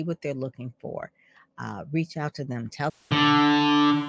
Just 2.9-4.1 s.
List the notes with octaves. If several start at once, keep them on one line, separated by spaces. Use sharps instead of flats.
D3